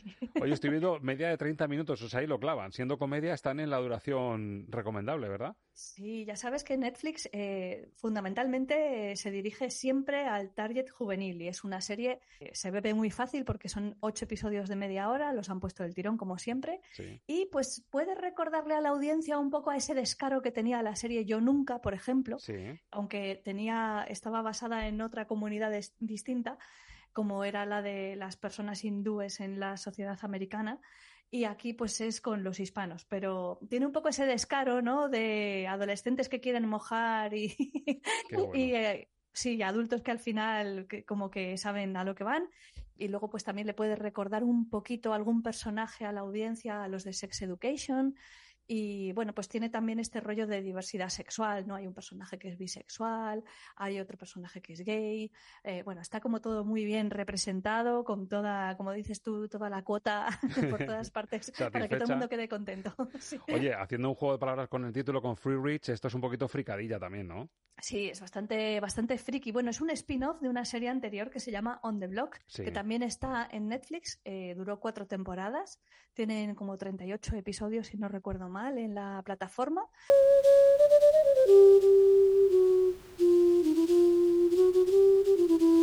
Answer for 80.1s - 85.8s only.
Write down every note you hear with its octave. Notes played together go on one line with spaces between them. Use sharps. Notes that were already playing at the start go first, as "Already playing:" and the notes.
Already playing: C#5
C#5
D5
D5
D5
D#5
C#5
C5
G4
G4
F#4
F4
D#4
E4
F4
F4
F#4
F#4
F#4
G4
G4
F4
E4
E4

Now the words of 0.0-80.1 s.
Oye, estoy viendo media de 30 minutos, o sea, ahí lo clavan. Siendo comedia, están en la duración recomendable, ¿verdad? Sí, ya sabes que Netflix eh, fundamentalmente eh, se dirige siempre al target juvenil y es una serie que se bebe muy fácil porque son ocho episodios de media hora, los han puesto del tirón como siempre Sí. y pues puede recordarle a la audiencia un poco a ese descaro que tenía la serie Yo Nunca, por ejemplo, Sí. aunque tenía, estaba basada en otra comunidad es- distinta, como era la de las personas hindúes en la sociedad americana. Y aquí pues es con los hispanos, pero tiene un poco ese descaro, ¿no? De adolescentes que quieren mojar y, Qué bueno. y eh, sí, adultos que al final que como que saben a lo que van. Y luego pues también le puede recordar un poquito algún personaje a la audiencia, a los de Sex Education. Y bueno, pues tiene también este rollo de diversidad sexual, ¿no? Hay un personaje que es bisexual, hay otro personaje que es gay. Eh, bueno, está como todo muy bien representado, con toda, como dices tú, toda la cuota por todas partes, para que todo el mundo quede contento. Sí. Oye, haciendo un juego de palabras con el título con Free Rich, esto es un poquito fricadilla también, ¿no? Sí, es bastante, bastante friki. Bueno, es un spin-off de una serie anterior que se llama On the Block, Sí. que también está en Netflix. eh, duró cuatro temporadas. Tienen como 38 episodios, si no recuerdo mal, en la plataforma.